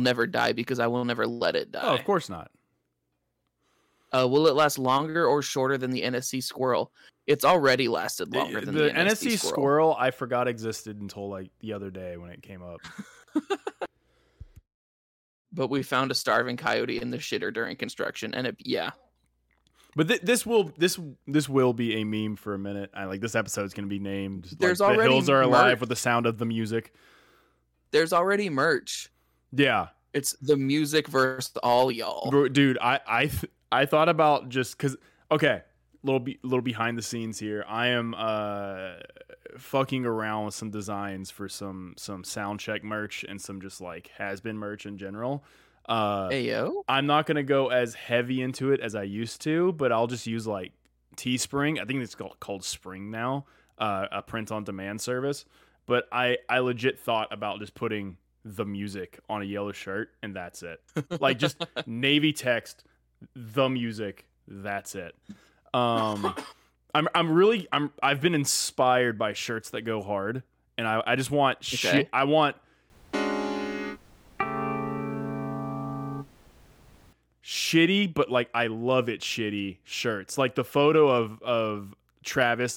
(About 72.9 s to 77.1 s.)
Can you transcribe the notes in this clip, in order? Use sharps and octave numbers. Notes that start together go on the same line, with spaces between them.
G#3 C#4 D4 F#4
C#3 A3 G4